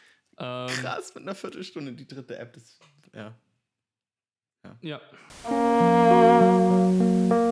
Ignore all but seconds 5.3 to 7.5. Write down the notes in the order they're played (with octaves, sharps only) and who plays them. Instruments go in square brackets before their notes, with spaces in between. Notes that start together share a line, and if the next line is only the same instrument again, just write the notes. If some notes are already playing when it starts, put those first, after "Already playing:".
[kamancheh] A#3 [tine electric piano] C#4
[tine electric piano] F3
F#4
F#3
F#3
A#3
A#3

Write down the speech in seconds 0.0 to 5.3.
Ähm, Krass, mit einer Viertelstunde die dritte App. Das, ja. Ja.